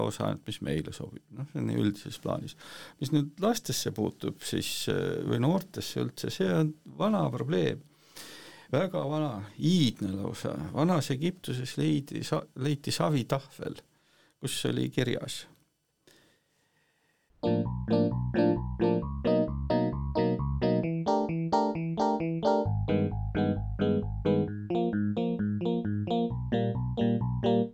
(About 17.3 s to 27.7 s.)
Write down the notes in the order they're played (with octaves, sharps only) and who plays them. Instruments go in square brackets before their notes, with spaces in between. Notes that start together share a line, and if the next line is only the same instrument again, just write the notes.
[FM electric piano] A2 F3 A#3 D4
B1
A2 F3 A#3 D4
B1
A2 F3 A#3 D4
B1
A2 F3 A#3 D4
C#2
B2 F#3 A#3 D#4
C#2
B2 F#3 A#3 D#4
C#2
B2 F#3 A#3 D#4
C#2
B2 F#3 A#3 D#4
E3
A3 D4 G4 A#4
E3
A3 D4 G4 A#4
E3
A3 D4 G4 A#4
E3
A3 D4 G4 A#4
G#1
G2 D#3 G#3 B3
G#1
G2 D#3 G#3 B3
G#1
G2 D#3 G#3 B3
G#1
G2 D#3 G#3 B3
G#2
F3 A#3
G#2
F3 A#3
G#2
F3 A#3
G#2
F3 A#3
B1
A#2 G3 A#3
B1
A#2 G3 A#3
B1
A#2 G3 A#3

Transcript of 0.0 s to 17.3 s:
osa ainult, mis meile sobib, noh, see on üldises plaanis. mis nüüd lastesse puutub, siis või noortesse üldse, see on vana probleem väga vana, iidne lausa, vanas Egiptuses leidi, leiti savitahvel, kus oli kirjas.